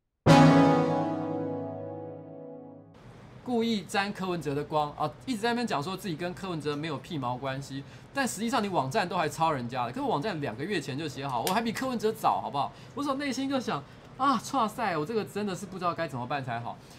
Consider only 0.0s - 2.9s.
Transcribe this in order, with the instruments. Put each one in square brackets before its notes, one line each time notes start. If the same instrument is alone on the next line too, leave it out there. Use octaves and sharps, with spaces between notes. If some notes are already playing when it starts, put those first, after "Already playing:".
[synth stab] G#2 D#3 E3 B3 C#4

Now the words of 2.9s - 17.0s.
故意沾柯文哲的光啊？一直在那边讲说自己跟柯文哲没有屁毛关系，但实际上你网站都还抄人家的，可是网站两个月前就写好，我还比柯文哲早，好不好？我所内心就想啊，哇塞，我这个真的是不知道该怎么办才好。